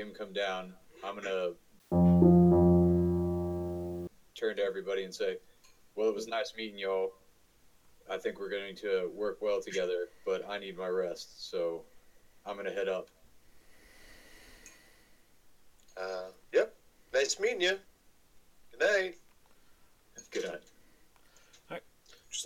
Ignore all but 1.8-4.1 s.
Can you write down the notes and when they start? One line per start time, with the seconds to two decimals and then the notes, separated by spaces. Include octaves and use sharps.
1.92 F2
2.22 F3
2.52 F2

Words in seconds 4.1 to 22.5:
turn to everybody and say, "Well, it was nice meeting y'all. I think we're going to work well together, but I need my rest, so I'm gonna head up." Uh, yep. Nice meeting you. Good night. Good night. Just